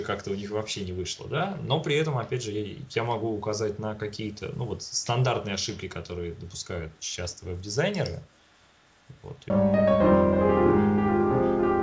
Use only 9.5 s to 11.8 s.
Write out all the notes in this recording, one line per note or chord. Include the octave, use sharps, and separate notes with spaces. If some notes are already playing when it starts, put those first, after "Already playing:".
Already playing: G#2 G3 C#5
D#5
C#5
F2 D#3 G3 C5
C5
G#4
G4
F4
G#2 D#3 G#3 G4
G4
F4
G4
C3 F3 G#3
F4
G4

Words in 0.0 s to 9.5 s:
как-то у них вообще не вышло, да. Но при этом, опять же, я, я могу указать на какие-то, ну вот, стандартные ошибки, которые допускают часто веб-дизайнеры. Вот, то